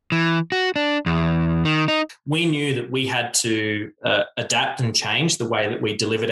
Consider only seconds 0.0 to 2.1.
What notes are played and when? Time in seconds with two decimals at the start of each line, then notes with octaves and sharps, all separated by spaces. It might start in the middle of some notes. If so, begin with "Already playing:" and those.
0.12 E3
0.52 F#4
0.76 D4
1.06 E2
1.65 D#3
1.88 D#4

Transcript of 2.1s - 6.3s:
we knew that we had to uh, adapt and change the way that we delivered